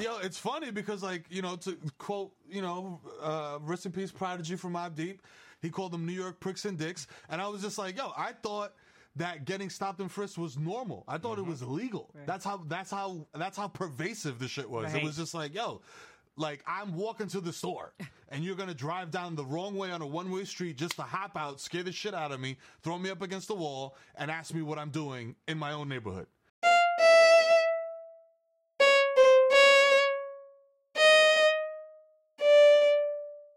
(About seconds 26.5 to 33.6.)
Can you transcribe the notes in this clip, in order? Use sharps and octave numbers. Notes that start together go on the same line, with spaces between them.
F5
E5
C#5
C5
C#5
D#5
D5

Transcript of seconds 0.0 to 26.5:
Yo, it's funny because, like, you know, to quote, you know, uh, rest in peace, Prodigy from Mobb Deep, he called them New York pricks and dicks. And I was just like, yo, I thought that getting stopped and frisked was normal. I thought it was illegal. That's how, that's how, that's how pervasive the shit was. It was just like, yo, like I'm walking to the store and you're gonna drive down the wrong way on a one way street just to hop out, scare the shit out of me, throw me up against the wall, and ask me what I'm doing in my own neighborhood.